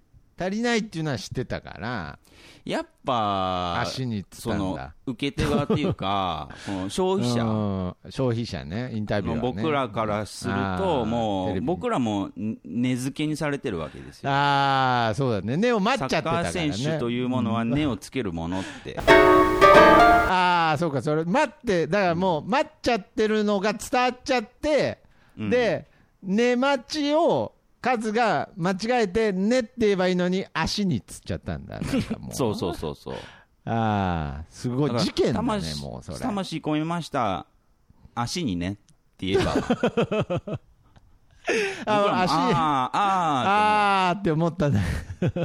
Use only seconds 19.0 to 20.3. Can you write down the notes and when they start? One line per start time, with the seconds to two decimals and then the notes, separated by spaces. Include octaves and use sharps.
19.08 D#4 F#4 G#4 C#5 E5
19.61 G4 G#4 C#5 D5
19.74 F3 G3 A#3 D#4 E4 A4
19.99 F5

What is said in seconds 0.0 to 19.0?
足りないっていうのは知ってたから、やっぱ、足にその、受け手側っていうか、 その消費者うん消費者ね、インタビューね。僕らからするあと、ーもう、僕らもん根付けにされてるわけですよ。ああ、そうだね。根を待っちゃってたからね。サッカー選手というものは根をつけるものって。